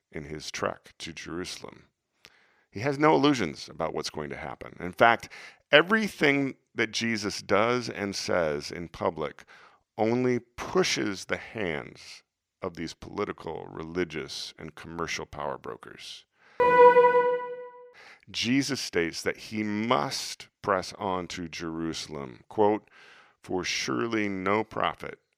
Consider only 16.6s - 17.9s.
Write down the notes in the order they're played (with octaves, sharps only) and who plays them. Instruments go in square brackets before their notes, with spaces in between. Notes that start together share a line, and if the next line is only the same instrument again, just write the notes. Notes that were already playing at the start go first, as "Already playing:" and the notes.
Already playing: [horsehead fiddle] B4